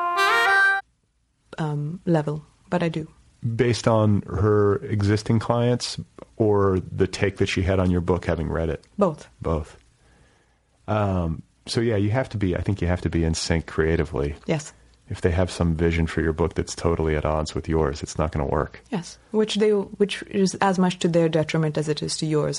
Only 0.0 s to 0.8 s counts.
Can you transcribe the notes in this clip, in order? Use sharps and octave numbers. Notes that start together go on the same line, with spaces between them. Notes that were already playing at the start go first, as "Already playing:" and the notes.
Already playing: F4
G4
A#4
G4 G5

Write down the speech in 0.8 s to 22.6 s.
um, level. But I do. Based on her existing clients or the take that she had on your book having read it? Both. Both. Um, so, yeah, you have to be, I think you have to be in sync creatively. Yes. if they have some vision for your book that's totally at odds with yours, it's not going to work. Yes. Which they, which is as much to their detriment as it is to yours.